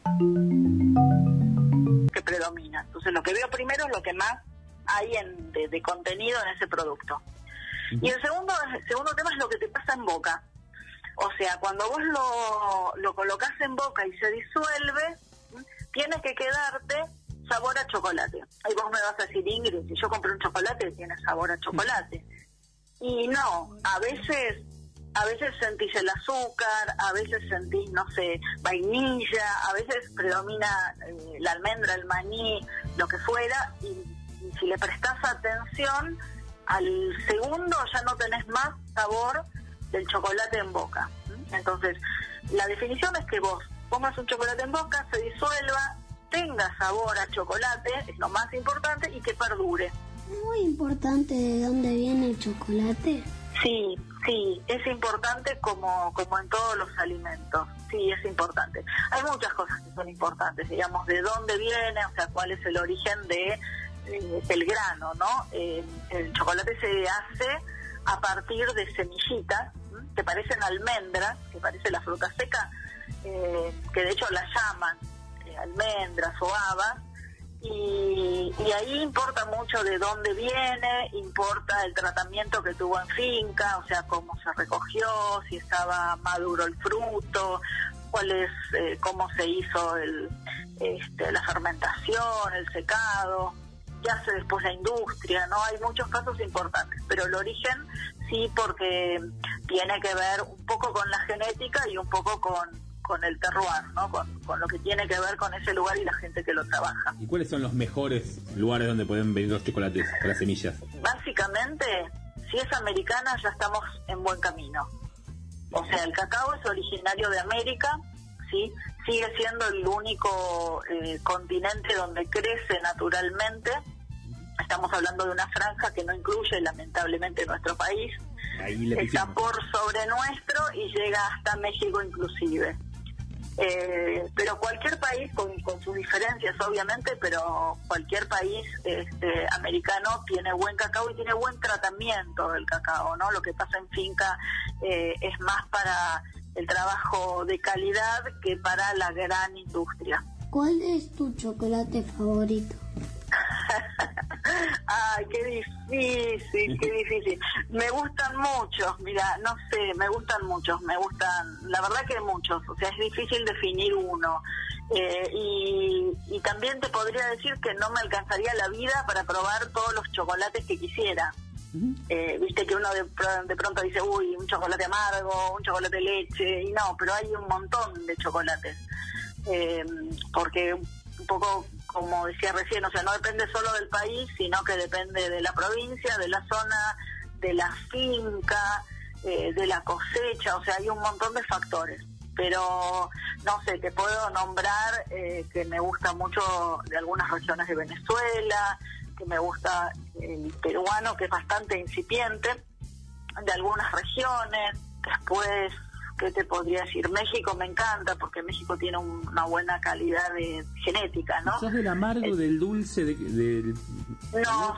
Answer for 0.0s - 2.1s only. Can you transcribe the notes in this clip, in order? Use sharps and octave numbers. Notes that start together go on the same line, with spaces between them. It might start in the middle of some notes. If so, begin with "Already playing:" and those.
F3 A5
F4
F3
C4
F#2
C4
C#3 F#5
F3
C#3
A3
C#3
C#4
C3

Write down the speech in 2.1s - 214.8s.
que predominan. Entonces lo que veo primero es lo que más hay en, de, contenido en ese producto. Y el segundo, el segundo tema es lo que te pasa en boca. O sea, cuando vos lo, lo colocas en boca y se disuelve, tiene que quedarte sabor a chocolate. Ahí vos me vas a decir, Ingrid, si yo compré un chocolate, tiene sabor a chocolate. Y no, a veces a veces sentís el azúcar, a veces sentís, no sé, vainilla, a veces predomina eh, la almendra, el maní, lo que fuera, y, si le prestás atención, al segundo ya no tenés más sabor del chocolate en boca. Entonces, la definición es que vos pongas un chocolate en boca, se disuelva, tenga sabor a chocolate, es lo más importante, y que perdure. ¿Es muy importante de dónde viene el chocolate? Sí, sí, es importante como, como en todos los alimentos, sí, es importante. Hay muchas cosas que son importantes, digamos, de dónde viene, o sea, cuál es el origen de eh, el grano, ¿no? Eh, el chocolate se hace a partir de semillitas que parecen almendras, que parece la fruta seca, eh, que de hecho la llaman almendras o habas, y, ahí importa mucho de dónde viene, importa el tratamiento que tuvo en finca, o sea, cómo se recogió, si estaba maduro el fruto, cuál es, eh, cómo se hizo el, este, la fermentación, el secado, qué hace después la industria, ¿no? Hay muchos casos importantes, pero el origen sí porque tiene que ver un poco con la genética y un poco con con el terroir, ¿no? Con, lo que tiene que ver con ese lugar y la gente que lo trabaja. ¿Y cuáles son los mejores lugares donde pueden venir los chocolates, las semillas? Básicamente, si es americana ya estamos en buen camino. O sea, el cacao es originario de América, ¿sí? Sigue siendo el único eh, continente donde crece naturalmente. Estamos hablando de una franja que no incluye lamentablemente nuestro país. Está por sobre nuestro y llega hasta México inclusive. Eh, pero cualquier país, con, sus diferencias obviamente, pero cualquier país este, americano tiene buen cacao y tiene buen tratamiento del cacao, ¿no? Lo que pasa en finca eh, es más para el trabajo de calidad que para la gran industria. ¿Cuál es tu chocolate favorito? Ay, qué difícil, qué difícil. Me gustan muchos, mira, no sé, me gustan muchos, me gustan, la verdad que muchos, o sea, es difícil definir uno. Eh, y, también te podría decir que no me alcanzaría la vida para probar todos los chocolates que quisiera. Eh, viste que uno de, de, pronto dice, uy, un chocolate amargo, un chocolate leche, y no, pero hay un montón de chocolates. Eh, porque un poco como decía recién, o sea, no depende solo del país, sino que depende de la provincia, de la zona, de la finca, eh, de la cosecha, o sea, hay un montón de factores. Pero, no sé, te puedo nombrar eh, que me gusta mucho de algunas regiones de Venezuela, que me gusta el peruano, que es bastante incipiente, de algunas regiones, después ¿qué te podría decir? México me encanta porque México tiene un- una buena calidad de genética, ¿no? ¿Sos del amargo, del dulce, de- del... No,